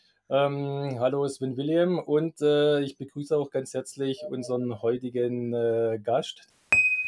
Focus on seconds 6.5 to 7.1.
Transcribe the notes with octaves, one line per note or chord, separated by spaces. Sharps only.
D#7